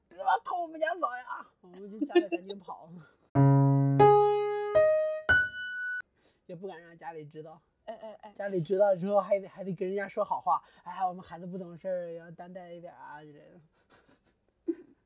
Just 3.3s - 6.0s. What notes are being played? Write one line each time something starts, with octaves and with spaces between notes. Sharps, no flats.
C#3
G#4
D#5
F#6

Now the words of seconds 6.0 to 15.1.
也不敢让家里知道。哎哎哎，家里知道之后还得还得跟人家说好话。哎，我们孩子不懂事儿，要担待一点啊之类的。